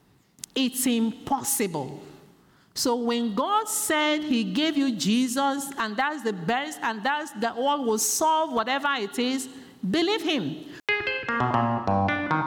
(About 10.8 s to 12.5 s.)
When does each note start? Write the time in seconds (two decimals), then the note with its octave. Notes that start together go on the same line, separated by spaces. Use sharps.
10.89 G#4
11.07 C5
11.29 A#3
11.40 B2
11.54 A#2
11.87 G2
12.08 D4
12.31 D#3